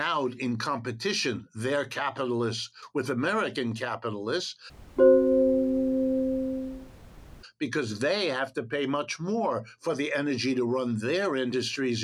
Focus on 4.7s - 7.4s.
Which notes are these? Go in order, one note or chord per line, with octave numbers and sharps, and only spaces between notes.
C4 F#4 C5